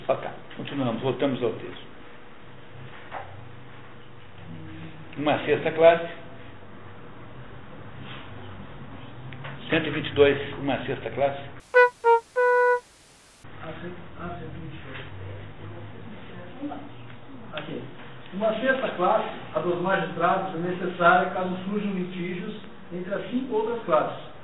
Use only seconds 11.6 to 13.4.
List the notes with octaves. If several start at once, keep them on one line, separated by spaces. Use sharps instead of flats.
B4
A#4
B4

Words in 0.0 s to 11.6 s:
Ok, continuamos, voltamos ao texto. Uma sexta classe. 122, uma sexta classe.